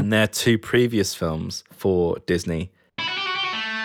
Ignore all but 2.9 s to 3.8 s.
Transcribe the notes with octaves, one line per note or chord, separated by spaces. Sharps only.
E4
F#4
G4
F#4
G4
F#4
A3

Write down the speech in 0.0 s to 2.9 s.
and their two previous films for Disney